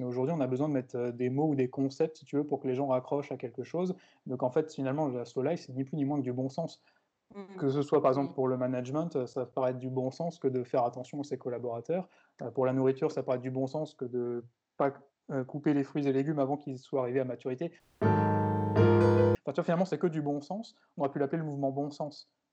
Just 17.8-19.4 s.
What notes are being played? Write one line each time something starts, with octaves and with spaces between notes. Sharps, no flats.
G#2 D#3 F#3 A4
G#2 F3 A#4
B4
B4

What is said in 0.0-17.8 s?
Mais aujourd'hui, on a besoin de mettre, heu, des mots ou des concepts, si tu veux, pour que les gens raccrochent à quelque chose. Donc en fait, finalement, la life, c'est ni plus ni moins que du bon sens. Mmh. Que ce soit par exemple pour le management, ça paraît du bon sens que de faire attention à ses collaborateurs. pour la nourriture, ça paraît du bon sens que de pas couper les fruits et légumes avant qu'ils soient arrivés à maturité.